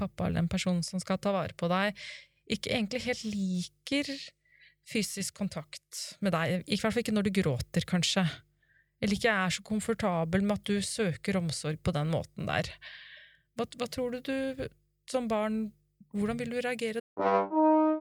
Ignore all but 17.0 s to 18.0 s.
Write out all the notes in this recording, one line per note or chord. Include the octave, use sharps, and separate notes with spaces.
G2
D#4